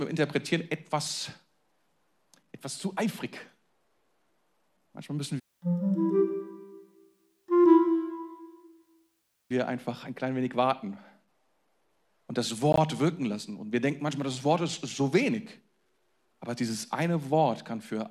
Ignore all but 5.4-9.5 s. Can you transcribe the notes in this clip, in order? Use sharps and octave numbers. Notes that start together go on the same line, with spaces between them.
F3
G3
E4
G4
F4
E4